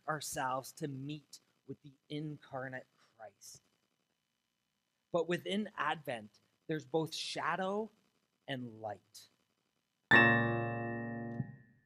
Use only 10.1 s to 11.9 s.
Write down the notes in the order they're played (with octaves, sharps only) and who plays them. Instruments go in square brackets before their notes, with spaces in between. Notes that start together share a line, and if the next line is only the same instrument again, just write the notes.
[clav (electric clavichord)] C#2 A#2 C#5 [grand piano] A6 A#6 E7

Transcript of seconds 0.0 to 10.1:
ourselves to meet with the incarnate Christ. But within Advent, there's both shadow and light.